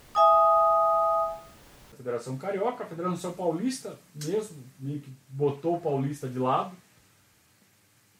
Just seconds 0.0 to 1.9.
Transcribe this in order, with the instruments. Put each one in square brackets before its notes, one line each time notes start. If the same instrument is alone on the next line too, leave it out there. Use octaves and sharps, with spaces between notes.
[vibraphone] E5 G#5 D#6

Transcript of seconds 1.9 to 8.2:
e Federação Carioca. A Federação Paulista mesmo meio que botou o Paulista de lado